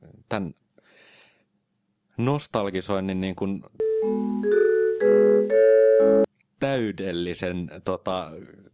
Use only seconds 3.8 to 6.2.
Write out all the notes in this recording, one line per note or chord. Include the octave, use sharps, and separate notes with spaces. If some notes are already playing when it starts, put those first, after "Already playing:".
Already playing: A4
G#3 B3 F#4
G#4
F#4 A4
G#3 B3 F#4 G#4 B4
A4 C#5
G#3 C#4 E4